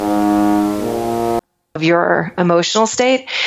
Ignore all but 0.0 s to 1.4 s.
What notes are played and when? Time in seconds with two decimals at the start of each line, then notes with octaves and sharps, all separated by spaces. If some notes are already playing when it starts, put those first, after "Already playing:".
Already playing: G#2
0.79 A#2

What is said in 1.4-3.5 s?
of your emotional state.